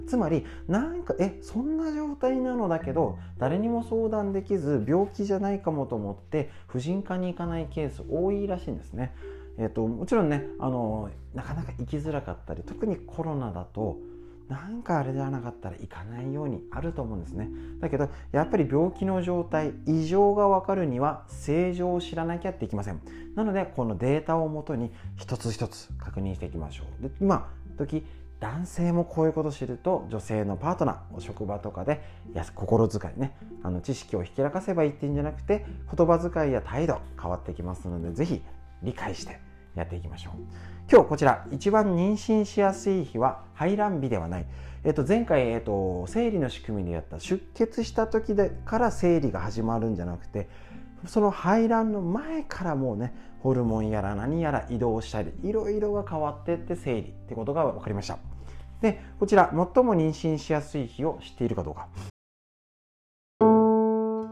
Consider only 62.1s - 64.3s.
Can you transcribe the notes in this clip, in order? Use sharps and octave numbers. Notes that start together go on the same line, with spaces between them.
A3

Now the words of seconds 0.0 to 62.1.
つまりなんかえそんな状態なのだけど誰にも相談できず病気じゃないかもと思って婦人科に行かないケース多いらしいんですね。えー、ともちろんねあのなかなか行きづらかったり特にコロナだとなんかあれではなかったら行かないようにあると思うんですね。だけどやっぱり病気の状態異常が分かるには正常を知らなきゃっていきません。なのでこのデータをもとに一つ一つ確認していきましょう。で今時男性もこういうことを知ると女性のパートナーお職場とかでいや心遣いねあの知識をひきらかせばいいっていうんじゃなくて言葉遣いや態度変わってきますので是非理解してやっていきましょう。今日こちら一番妊娠しやすい日は排卵日ではない、えっと、前回、えっと、生理の仕組みでやった出血した時でから生理が始まるんじゃなくてその排卵の前からもうねホルモンやら何やら移動したりいろいろが変わってって生理ってことが分かりました。でこちら最も妊娠しやすい日を知っているかどうか。